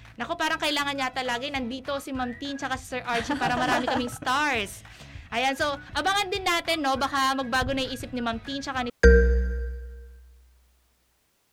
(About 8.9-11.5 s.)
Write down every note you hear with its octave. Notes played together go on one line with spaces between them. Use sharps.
B1 A#4 G6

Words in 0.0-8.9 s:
Nako, parang kailangan yata lagi nandito si Ma'am Tin tsaka si Sir Archie para marami kaming stars. Ayan, so abangan din natin, no, baka magbago na isip ni Ma'am Tin tsaka ni